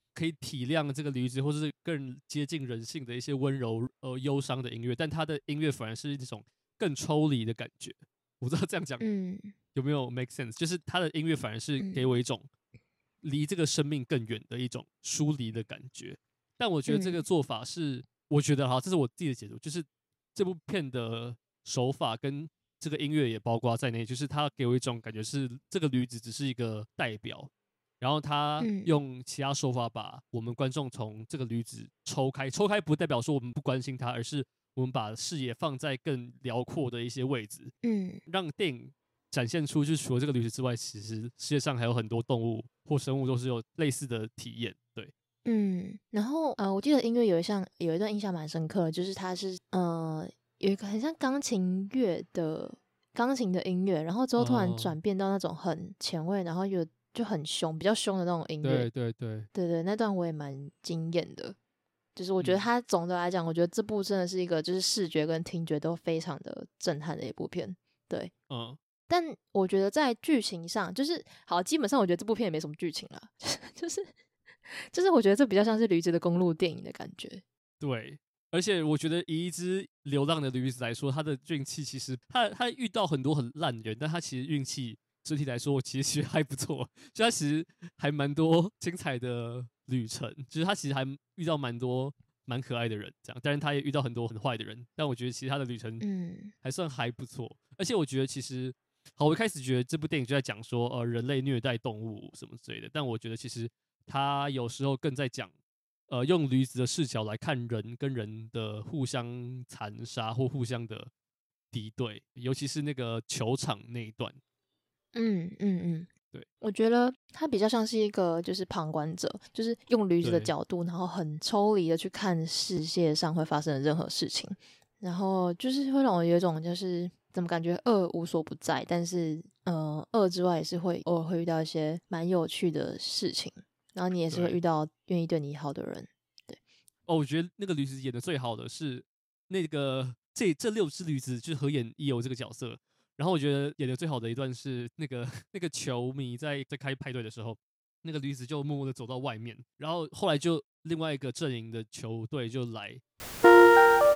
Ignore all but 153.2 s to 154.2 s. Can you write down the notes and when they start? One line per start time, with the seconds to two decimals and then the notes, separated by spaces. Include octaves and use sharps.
153.44 F4 A#4
153.77 G5
154.01 D5